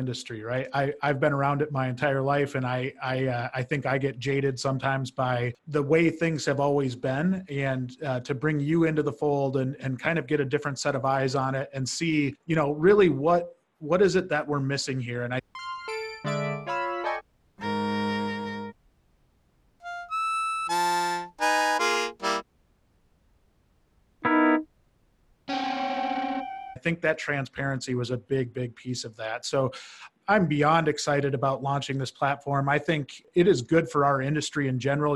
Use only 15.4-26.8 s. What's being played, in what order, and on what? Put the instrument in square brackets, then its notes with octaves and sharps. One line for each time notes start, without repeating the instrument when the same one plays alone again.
[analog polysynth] C6 F6
A4 D7
D3 G#3 D5 E5 D7
F4 C#5 F5 B5 E6
A4 D5 D#5 G5 G#5 C#6
[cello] G#2 A#4
[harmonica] F5
E6
F3 A5
D#4 B4 G#5
A#3 F4 G#4
G3 A#3 E4
[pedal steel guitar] B3 E4 A#4 [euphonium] D#4
[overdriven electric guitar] C4 C#4 [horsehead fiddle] F#5 G5